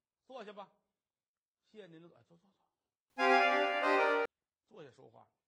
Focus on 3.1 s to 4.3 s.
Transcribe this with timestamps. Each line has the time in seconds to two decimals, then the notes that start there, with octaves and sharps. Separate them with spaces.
3.18 C4 G4 F5 G#5
3.29 F5 G#5
3.39 D5 F5
3.50 D4 G4
3.81 D4 G4 C5 D#5
3.98 A#4 D5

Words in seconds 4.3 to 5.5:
坐下说话，